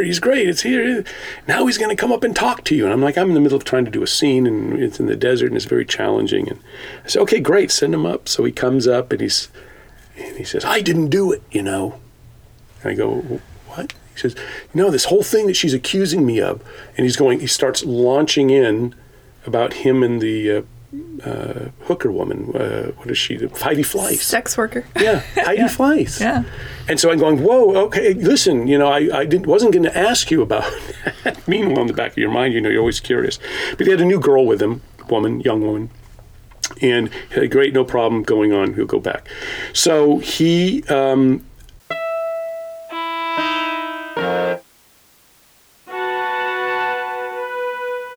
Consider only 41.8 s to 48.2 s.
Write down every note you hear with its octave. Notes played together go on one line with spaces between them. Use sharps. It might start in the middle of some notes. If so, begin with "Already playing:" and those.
E5
E4
D#4
F2 C3 A#4
F#4 B4 F#5 A5
B4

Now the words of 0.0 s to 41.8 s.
He's great. It's here. Now he's going to come up and talk to you. And I'm like, I'm in the middle of trying to do a scene, and it's in the desert, and it's very challenging. And I said, okay, great, send him up. So he comes up, and he's and he says, I didn't do it, you know. And I go, what? He says, no, this whole thing that she's accusing me of. And he's going, he starts launching in about him and the uh, uh, hooker woman. Uh, what is she? Heidi Fleiss. Sex worker. Yeah, Heidi Fleiss. Yeah. And so I'm going, whoa, okay, listen, you know, I, I didn't, wasn't going to ask you about that. Meanwhile, in the back of your mind, you know, you're always curious. But he had a new girl with him, woman, young woman. And he had great, no problem going on. He'll go back. So he um,